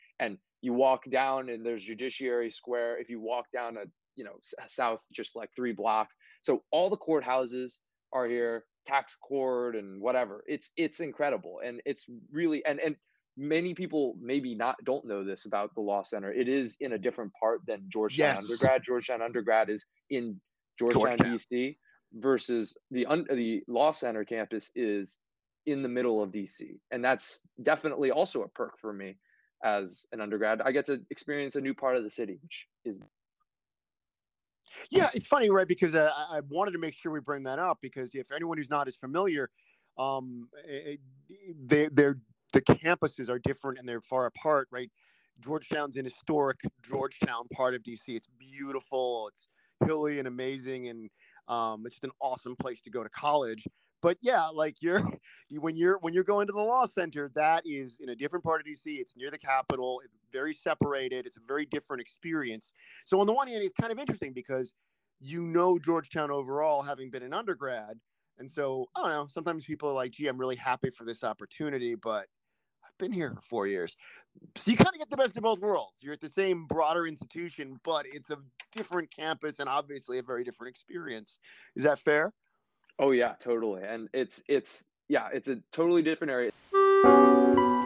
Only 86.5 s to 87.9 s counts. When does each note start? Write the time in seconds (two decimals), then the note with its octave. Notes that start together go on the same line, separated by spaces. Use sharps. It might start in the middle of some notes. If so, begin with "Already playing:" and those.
86.74 G4
87.04 B3 C#4 F#4
87.57 B5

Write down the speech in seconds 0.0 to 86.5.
and you walk down and there's Judiciary Square. If you walk down a you know south just like three blocks, so all the courthouses are here, tax court and whatever. It's it's incredible, and it's really and and many people maybe not don't know this about the law center. It is in a different part than Georgetown yes. undergrad. Georgetown undergrad is in Georgetown, Georgetown. DC versus the un- the law center campus is in the middle of DC, and that's definitely also a perk for me as an undergrad. I get to experience a new part of the city, which is yeah, it's funny, right? Because uh, I wanted to make sure we bring that up because if anyone who's not as familiar, um, it, they, they're the campuses are different and they're far apart, right? Georgetown's an historic Georgetown part of DC. It's beautiful. It's hilly and amazing, and um, it's just an awesome place to go to college. But yeah, like you're when you're when you're going to the law center, that is in a different part of DC. It's near the Capitol. It's very separated. It's a very different experience. So on the one hand, it's kind of interesting because you know Georgetown overall, having been an undergrad. And so I don't know. Sometimes people are like, "Gee, I'm really happy for this opportunity," but I've been here for four years. So you kind of get the best of both worlds. You're at the same broader institution, but it's a different campus and obviously a very different experience. Is that fair? Oh yeah, totally. And it's it's yeah, it's a totally different area.